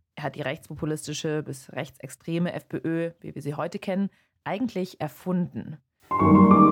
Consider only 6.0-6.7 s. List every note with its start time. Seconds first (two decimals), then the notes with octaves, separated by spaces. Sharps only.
6.11 C6
6.19 F#2 D#3 G3 A#3 C#6
6.35 C6
6.50 D#3 G#3 D6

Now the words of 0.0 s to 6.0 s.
Er hat die rechtspopulistische bis rechtsextreme FPÖ, wie wir sie heute kennen, eigentlich erfunden.